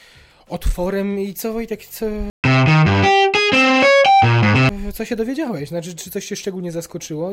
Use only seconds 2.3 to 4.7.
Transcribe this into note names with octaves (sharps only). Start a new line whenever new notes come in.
C3
D#3
G2
G4
G#4
C4
C#5
G5
A#2
G#2
C3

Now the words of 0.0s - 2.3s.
otworem i co Wojtek, co,